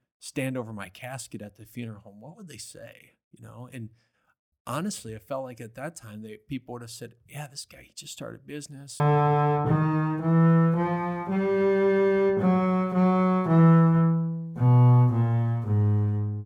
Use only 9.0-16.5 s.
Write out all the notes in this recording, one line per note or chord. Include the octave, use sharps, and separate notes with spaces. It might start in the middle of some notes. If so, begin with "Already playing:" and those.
Already playing: D3
D#3
E3
F3
G3
F#3
F#3
E3
B2
A#2
G#2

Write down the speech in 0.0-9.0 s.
stand over my casket at the funeral home, what would they say? You know, and honestly, I felt like at that time they people would have said, "Yeah, this guy he just started business.